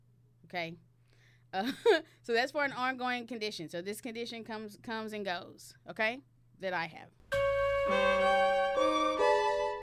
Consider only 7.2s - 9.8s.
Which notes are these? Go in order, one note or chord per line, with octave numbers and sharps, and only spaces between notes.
A1 C#5 C#6 G6
G3 C5
G5
D#4 C5 D6
G#4 B4 D5 A5 B5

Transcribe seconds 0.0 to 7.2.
Okay. Uh, so that's for an ongoing condition. So this condition comes comes and goes. Okay, that I have.